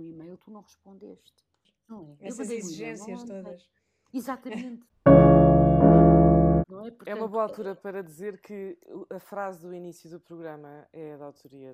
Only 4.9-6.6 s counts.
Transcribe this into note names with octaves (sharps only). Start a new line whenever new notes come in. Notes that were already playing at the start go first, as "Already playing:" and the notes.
C#2 C#3 E3 C#5
C#2 C#3 E3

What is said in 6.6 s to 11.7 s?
não é? Portanto, é uma boa altura para dizer que a frase do início do programa é da autoria